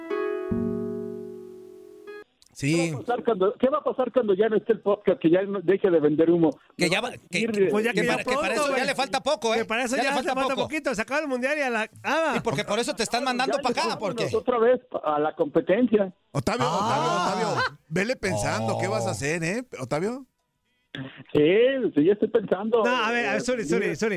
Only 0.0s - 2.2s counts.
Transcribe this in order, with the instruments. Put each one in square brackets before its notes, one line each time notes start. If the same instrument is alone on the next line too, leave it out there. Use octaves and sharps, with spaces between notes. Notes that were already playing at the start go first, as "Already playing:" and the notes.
Already playing: [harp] E4
F#4 G#4
[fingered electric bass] A2 F#3 A#3
[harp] G#4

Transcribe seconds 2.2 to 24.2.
¿Qué Sí, va, a pasar cuando, qué va a pasar cuando ya no esté el podcast, que ya no deje de vender humo? que ya va, que, Ir, que- Pues ya que que ya para, que para pronto, eso ya le falta poco, ¿eh? Que para eso ya, le le falta, poco. poquito. Se acaba el mundial y a la. Ah, Y porque por eso te están mandando Ya, para acá, porque... Otra vez a la competencia. Octavio, Ah. Octavio, Octavio, vele pensando, ¿qué vas a hacer, eh? Octavio. Sí, sí, ya estoy pensando. No, a ver, a ver, Eh, sorry, sorry, sorry.